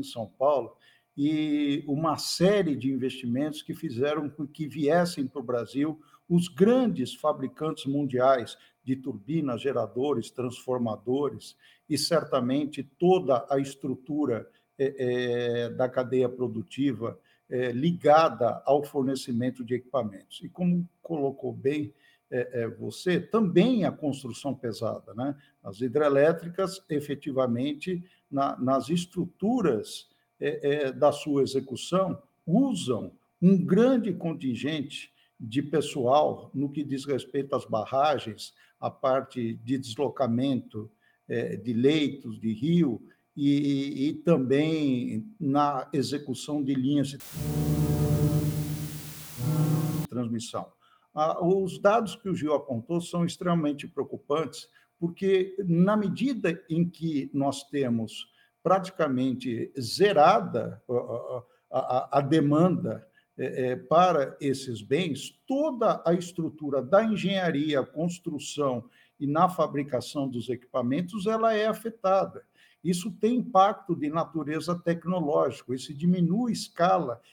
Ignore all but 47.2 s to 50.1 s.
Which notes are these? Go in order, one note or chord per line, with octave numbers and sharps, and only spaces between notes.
D#2 G#2 B2 D3 D#3
B2 D3 D#3 F3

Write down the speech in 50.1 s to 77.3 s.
transmissão. os dados que o Gil apontou são extremamente preocupantes, porque na medida em que nós temos praticamente zerada a, a, a demanda é, é, para esses bens, toda a estrutura da engenharia, construção e na fabricação dos equipamentos ela é afetada. Isso tem impacto de natureza tecnológica, isso diminui escala